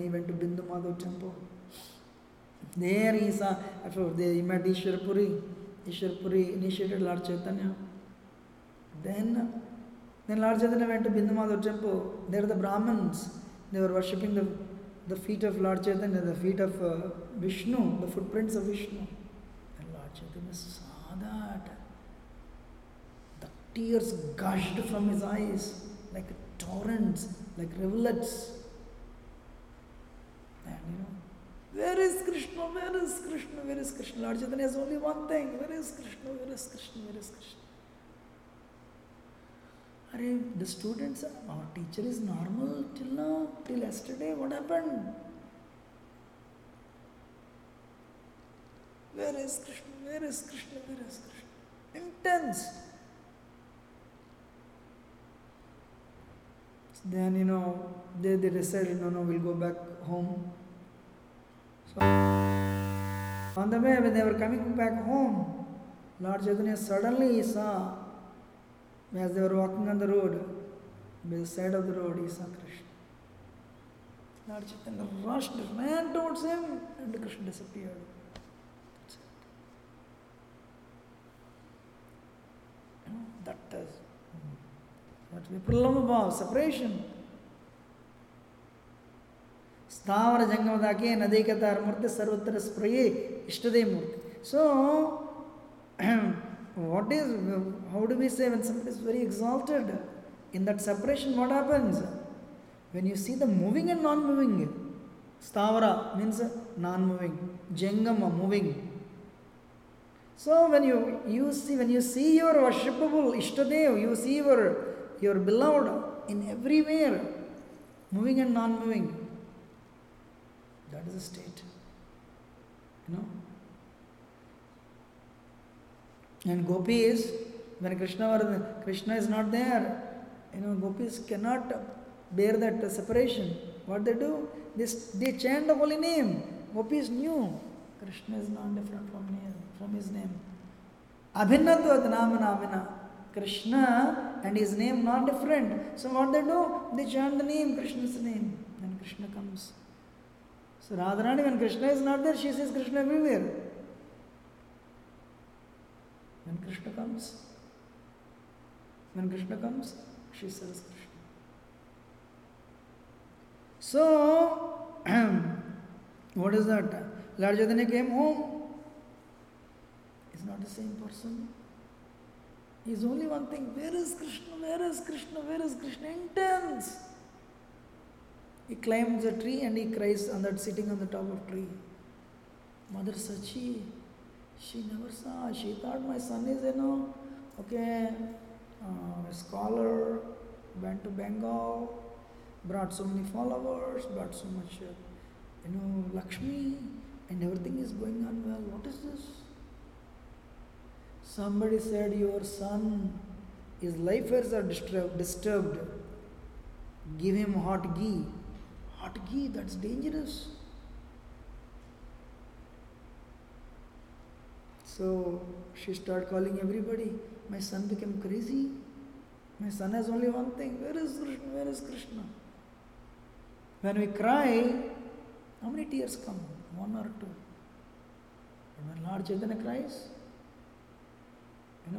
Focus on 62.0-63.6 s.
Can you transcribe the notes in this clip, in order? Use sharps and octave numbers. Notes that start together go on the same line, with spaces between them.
G2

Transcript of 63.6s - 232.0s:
on the way, when they were coming back home, Lord Chaitanya suddenly he saw, as they were walking on the road, by the side of the road, he saw Krishna. Lord Chaitanya rushed, ran towards him, and Krishna disappeared. That is what we Pralambha separation. ಸ್ಥಾವರ ಜಂಗಮದಾಕೆ ನದೈಕತಾರ ಮೂರ್ತಿ ಸರ್ವತ್ರ ಸ್ಪ್ರಯೇ ಇಷ್ಟದೇ ಮೂರ್ತಿ so what is how do we say when somebody is very exalted in that separation what happens when you see the moving and non-moving stavara means non-moving jangama moving so when you you see when you see your worshipable ishtadev you see your your beloved in everywhere moving and non-moving that is a state you know and gopi is when Krishna or Krishna is not there, you know, gopis cannot bear that separation. What they do? They, they chant the holy name. Gopis knew Krishna is not different from from his name. Abhinatvat nama namina. Krishna and his name not different. So what they do? They chant the name, Krishna's name. Then Krishna comes. So Radharani, when Krishna is not there, she says Krishna everywhere. When Krishna comes, when Krishna comes, she serves Krishna. So, what is that? Lord Chaitanya came home. He's not the same person. He's only one thing. Where is Krishna? Where is Krishna? Where is Krishna? Intense. He climbs a tree and he cries on that sitting on the top of tree. Mother Sachi, she never saw. She thought my son is, you know, okay, uh, a scholar, went to Bengal, brought so many followers, brought so much, uh, you know, Lakshmi, and everything is going on well. What is this? Somebody said, Your son, his life affairs are disturbed. disturbed. Give him hot ghee. Hot ghee, that's dangerous. So she started calling everybody. My son became crazy. My son has only one thing. Where is Krishna? Where is Krishna? When we cry, how many tears come? One or two. But when Lord Chaitanya cries, you